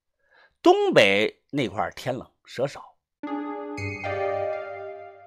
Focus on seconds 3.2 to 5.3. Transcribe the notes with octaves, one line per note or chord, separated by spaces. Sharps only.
D4 G#4
G2 C7 C#7 D#7
G4 D5 D#5 F5 G5
F5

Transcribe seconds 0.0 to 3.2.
东北那块天冷蛇少，